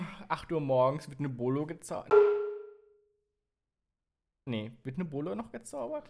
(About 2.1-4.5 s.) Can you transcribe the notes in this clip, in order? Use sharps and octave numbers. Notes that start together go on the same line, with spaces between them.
G#4 A4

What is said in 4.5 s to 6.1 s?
Nee, wird eine Bolo noch gezaubert?